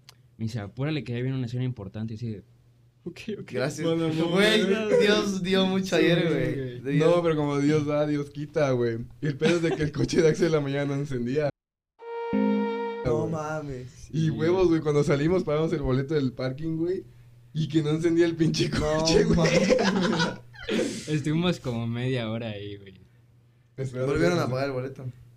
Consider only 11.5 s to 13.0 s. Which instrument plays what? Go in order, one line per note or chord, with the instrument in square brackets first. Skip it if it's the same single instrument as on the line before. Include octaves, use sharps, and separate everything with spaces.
[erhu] A#4
[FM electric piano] G#3 C4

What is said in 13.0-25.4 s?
No güey. mames. Y huevos, güey, cuando salimos pagamos el boleto del parking, güey. Y que no encendía el pinche No coche, güey. Estuvimos como media hora ahí, güey. Esperando Volvieron a pagar el boleto.